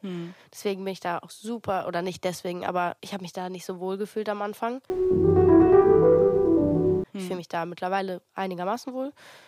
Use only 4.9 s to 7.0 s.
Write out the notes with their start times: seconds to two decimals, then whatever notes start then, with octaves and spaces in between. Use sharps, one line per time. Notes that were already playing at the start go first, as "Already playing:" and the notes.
Already playing: F#4
5.11 F#2 E3
5.24 G4
5.36 F#4
5.48 E4
5.60 F#4
5.72 G4
5.84 G2 E3 A4
6.02 B4
6.21 G4
6.33 F#4
6.45 E4
6.57 G2 E3 D4
6.75 F#4